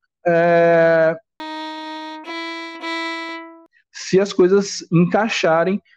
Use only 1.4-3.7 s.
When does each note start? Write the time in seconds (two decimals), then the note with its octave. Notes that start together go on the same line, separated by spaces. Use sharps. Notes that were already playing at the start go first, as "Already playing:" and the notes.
Already playing: D#4
2.25 E4
2.81 E4